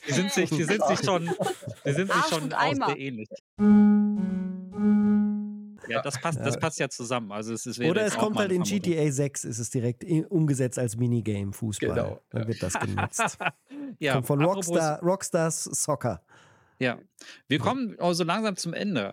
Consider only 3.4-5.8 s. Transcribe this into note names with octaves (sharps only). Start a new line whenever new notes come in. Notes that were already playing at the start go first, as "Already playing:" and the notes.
G#3
F#3
G#3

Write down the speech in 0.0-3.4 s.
Die sind sich, die sind sich schon, die sind sich schon auch sehr ähnlich.